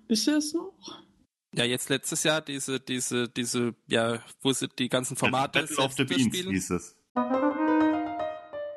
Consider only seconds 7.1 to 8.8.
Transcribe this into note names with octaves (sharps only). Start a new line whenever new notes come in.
B3 D#5
C4
C5
D4
D#4 C5
B4
D#5
F5
F5
D#5
D5